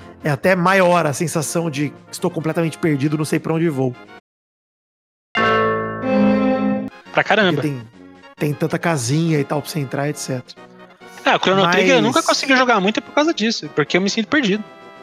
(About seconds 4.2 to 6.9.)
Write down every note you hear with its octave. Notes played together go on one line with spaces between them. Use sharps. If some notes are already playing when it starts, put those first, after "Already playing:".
A1 A3 F5
G#3 C4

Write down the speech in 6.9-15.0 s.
Pra caramba. tem, tem tanta casinha e tal pra você entrar, etc. Ah, o Chrono mas... Trigger eu nunca consegui jogar muito por causa disso, porque eu me sinto perdido.